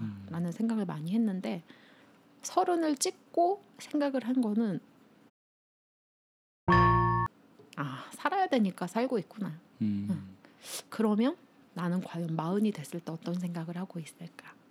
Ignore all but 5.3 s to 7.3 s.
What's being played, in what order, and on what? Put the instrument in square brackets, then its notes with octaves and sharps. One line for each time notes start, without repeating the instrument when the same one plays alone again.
[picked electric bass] A#1 F3 [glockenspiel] A#5 C#6 A6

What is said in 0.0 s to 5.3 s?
음. 라는 생각을 많이 했는데 서른을 찍고 생각을 한 거는